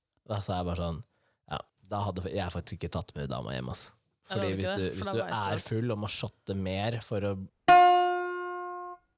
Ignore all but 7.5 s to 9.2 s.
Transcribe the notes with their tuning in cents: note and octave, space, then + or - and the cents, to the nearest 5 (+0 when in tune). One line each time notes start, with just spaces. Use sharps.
F4 +35